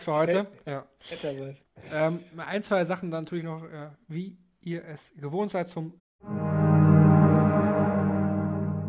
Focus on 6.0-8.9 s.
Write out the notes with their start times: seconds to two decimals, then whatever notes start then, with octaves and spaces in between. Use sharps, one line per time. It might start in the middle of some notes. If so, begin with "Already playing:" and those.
6.24 G2 D#3 G3 G#3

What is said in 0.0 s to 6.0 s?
für heute. Ja. Ähm, ein, zwei Sachen dann natürlich noch, äh, wie ihr es gewohnt seid zum